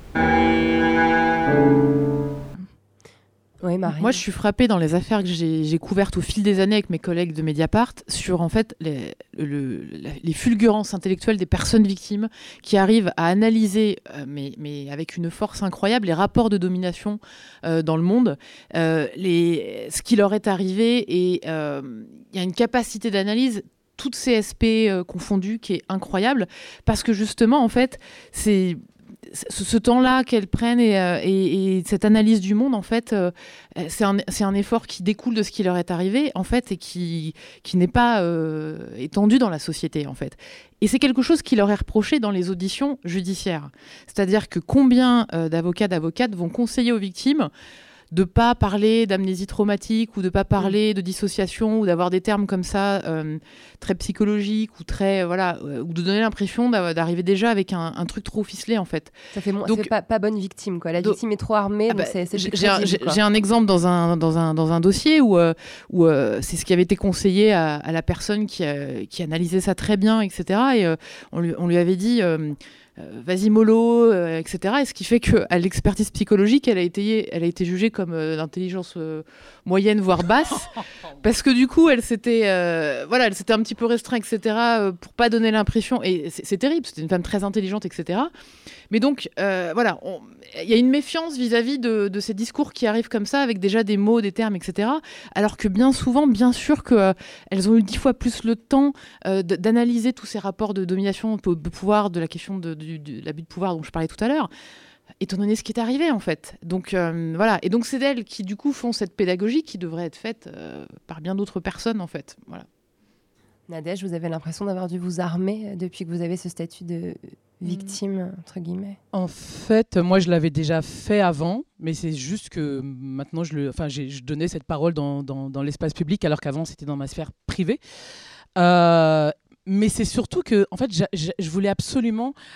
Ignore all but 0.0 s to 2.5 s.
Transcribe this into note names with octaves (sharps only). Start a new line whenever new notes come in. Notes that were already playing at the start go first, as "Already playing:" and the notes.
D#2 E3
C#3 A3 D4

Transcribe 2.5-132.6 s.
Moi, je suis frappée dans les affaires que j'ai couvertes au fil des années avec mes collègues de Mediapart sur en fait les, fulgurances intellectuelles des personnes victimes qui arrivent à analyser, euh, mais, mais avec une force incroyable, les rapports de domination euh, dans le monde, euh, les, ce qui leur est arrivé et il y a une capacité d'analyse toutes CSP euh, confondues qui est incroyable parce que justement en fait c'est ce, temps-là qu'elles prennent et, euh, et- et cette analyse du monde, en fait, euh, c'est un, effort qui découle de ce qui leur est arrivé, en fait, et qui, qui n'est pas euh, étendu dans la société, en fait. Et c'est quelque chose qui leur est reproché dans les auditions judiciaires. C'est-à-dire que combien d'avocats, d'avocates vont conseiller aux victimes de pas parler d'amnésie traumatique ou de pas parler de dissociation ou d'avoir des termes comme ça euh, très psychologiques ou très euh, voilà euh, ou de donner l'impression d'a- d'arriver déjà avec un, un truc trop ficelé en fait. Ça fait, Donc- pas, pas bonne victime, quoi. La Donc- victime est trop armée, Ah donc bah, j'ai un, exemple dans un, dans un, dans un dossier où, euh, où euh, c'est ce qui avait été conseillé à, à la personne qui, qui analysait ça très bien, etc. Et on, lui, on lui avait dit euh, vas-y mollo, euh, etc. Et ce qui fait qu'à l'expertise psychologique, elle a été, elle a été jugée comme euh, d'intelligence euh, moyenne, voire basse, parce que du coup, elle s'était voilà, elle s'était un petit peu restreinte, etc. pour pas donner l'impression. Et c'est terrible, c'était une femme très intelligente, etc. Mais donc, voilà, il y a une méfiance vis-à-vis de, de ces discours qui arrivent comme ça, avec déjà des mots, des termes, etc. Alors que bien souvent, bien sûr qu'elles ont eu dix fois plus le temps d'analyser tous ces rapports de domination, de de pouvoir, de la question de, du- de l'abus de pouvoir dont je parlais tout à l'heure étant donné ce qui est arrivé en fait. Donc euh, voilà, et donc c'est d'elles qui du coup font cette pédagogie qui devrait être faite euh, par bien d'autres personnes en fait. Voilà. Nadège, vous avez l'impression d'avoir dû vous armer depuis que vous avez ce statut de victime, entre guillemets? En fait, moi, je l'avais déjà fait avant, mais c'est juste que maintenant, je, le, enfin, je donnais cette parole dans, dans, dans l'espace public, alors qu'avant, c'était dans ma sphère privée. Euh, mais c'est surtout que, en fait, je voulais absolument.